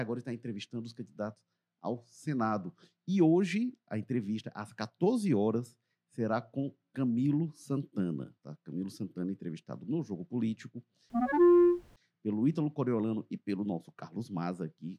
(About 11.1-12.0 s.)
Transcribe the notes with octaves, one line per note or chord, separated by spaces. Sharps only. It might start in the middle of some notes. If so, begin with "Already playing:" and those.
A#3
B3
C#5
D4
F4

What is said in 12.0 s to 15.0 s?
pelo Ítalo Coriolano e pelo nosso Carlos Maza aqui.